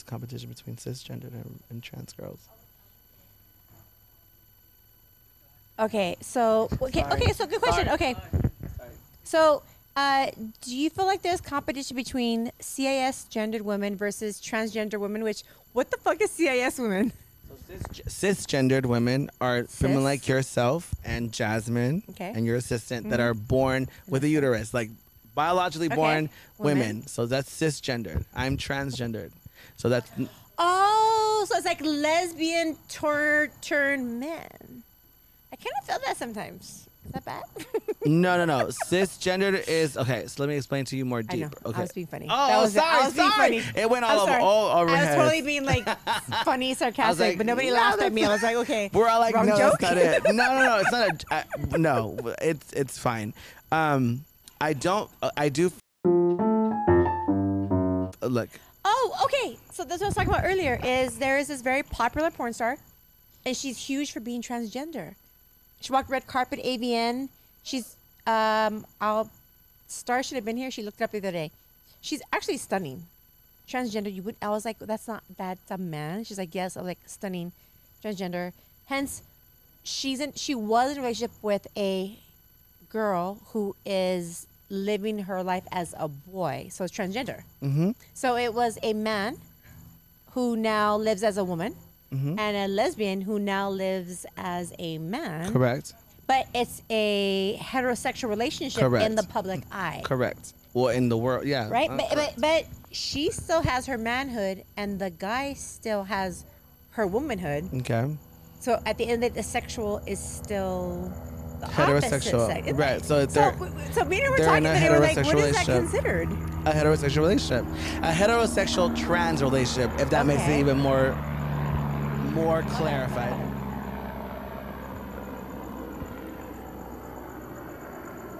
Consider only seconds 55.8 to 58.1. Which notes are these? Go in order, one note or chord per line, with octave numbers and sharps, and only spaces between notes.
F3
A3
G#5
F2
A5
G2
F#2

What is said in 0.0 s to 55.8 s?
a competition between cisgendered and, and trans girls? Okay, so okay, Sorry. okay, so good question. Sorry. Okay, so uh, do you feel like there's competition between CIS gendered women versus transgender women? Which what the fuck is CIS women? So cis- cisgendered women are women like yourself and Jasmine Okay. and your assistant that are born with a uterus, like biologically Okay. born women. Women. So that's cisgendered. I'm transgendered. So that's Oh, so it's like lesbian tur- turn men. I kind of feel that sometimes. Is that bad? no, no, no. Cisgendered is okay. So let me explain to you more I know. deep. I Okay. was being funny. Oh, That was it. I sorry, was being sorry. funny. It went all over, all over I was heads. totally being like funny, sarcastic, like, but nobody no, laughed at me. I was like, okay. We're all like, wrong no, joke? that's not it. No, no, no. It's not a. I, no, it's it's fine. Um, I don't. I do.